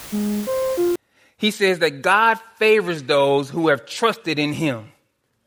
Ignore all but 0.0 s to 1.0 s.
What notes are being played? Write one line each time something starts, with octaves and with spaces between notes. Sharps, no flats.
G#3
C5
F4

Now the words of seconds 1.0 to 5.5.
he says that God favors those who have trusted in him.